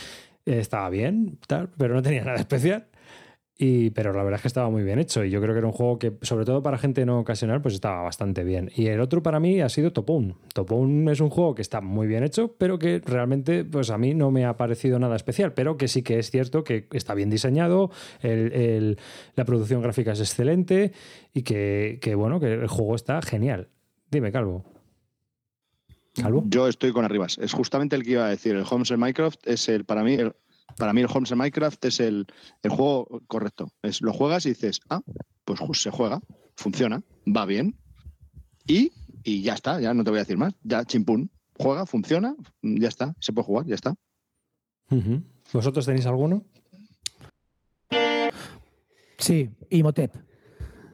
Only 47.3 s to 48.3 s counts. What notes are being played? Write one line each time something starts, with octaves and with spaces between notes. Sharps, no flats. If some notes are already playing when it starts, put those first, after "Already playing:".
A#3 D4